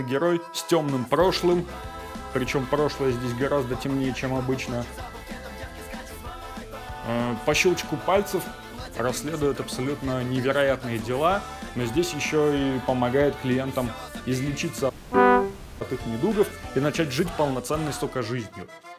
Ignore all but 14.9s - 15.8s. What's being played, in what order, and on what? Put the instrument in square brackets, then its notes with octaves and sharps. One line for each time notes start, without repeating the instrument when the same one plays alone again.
[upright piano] G3 G4 [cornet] B3